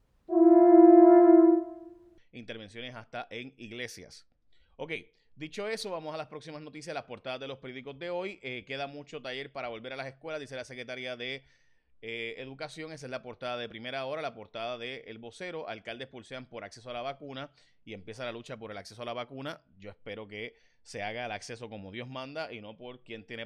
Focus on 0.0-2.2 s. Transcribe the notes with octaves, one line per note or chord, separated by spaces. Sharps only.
E4 F4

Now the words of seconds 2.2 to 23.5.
intervenciones hasta en iglesias. Ok, dicho eso, vamos a las próximas noticias, las portadas de los periódicos de hoy. Eh, queda mucho taller para volver a las escuelas, dice la Secretaría de eh, Educación. Esa es la portada de primera hora, la portada de El Vocero. Alcaldes pulsean por acceso a la vacuna y empieza la lucha por el acceso a la vacuna. Yo espero que se haga el acceso como Dios manda y no por quien tiene